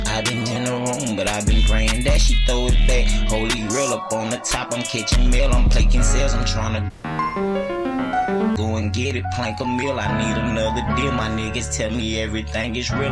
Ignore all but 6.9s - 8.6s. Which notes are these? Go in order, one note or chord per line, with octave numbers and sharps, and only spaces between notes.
D#2
C6
G3
C#5
F4
C4
B1
F#5
G3
A3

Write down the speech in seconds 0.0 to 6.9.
I've been in the room, but I've been praying that she throw it back. Holy real up on the top, I'm catching mail, I'm plaking sales, I'm trying to